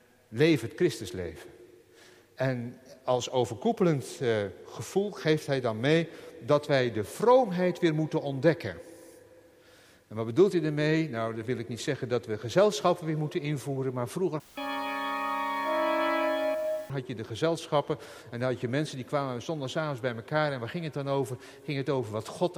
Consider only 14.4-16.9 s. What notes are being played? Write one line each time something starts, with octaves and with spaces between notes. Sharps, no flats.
G#3 C#4 D5 G#5 A#5 C#6 D#6
E4 D#5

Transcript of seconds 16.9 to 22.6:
had je de gezelschappen en dan had je mensen die kwamen zondagavond bij elkaar en waar ging het dan over? Ging het over wat God